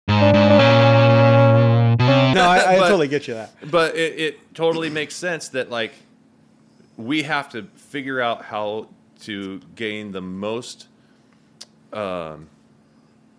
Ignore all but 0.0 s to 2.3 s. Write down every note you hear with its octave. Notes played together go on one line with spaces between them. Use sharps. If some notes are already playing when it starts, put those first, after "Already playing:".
G#2
D4
G#2
D4
A#2 C#4
B2
C3 C#4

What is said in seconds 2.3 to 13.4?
No, I, I But- totally get you that. But it, it totally makes sense that like we have to figure out how to gain the most um,